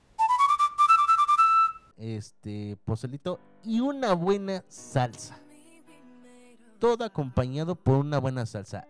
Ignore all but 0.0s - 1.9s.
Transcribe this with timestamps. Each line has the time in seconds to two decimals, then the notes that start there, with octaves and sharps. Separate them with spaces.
0.19 A5
0.29 B5
0.39 C#6
0.49 D6
0.59 D6
0.79 D6
0.88 E6
0.98 D6
1.08 E6
1.18 D6
1.28 D6
1.38 E6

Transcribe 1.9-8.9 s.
este pozolito y una buena salsa. Todo acompañado por una buena salsa.